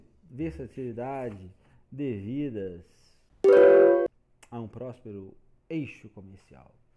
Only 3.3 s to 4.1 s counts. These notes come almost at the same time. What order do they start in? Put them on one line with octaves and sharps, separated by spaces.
G4 B4 C#5 F4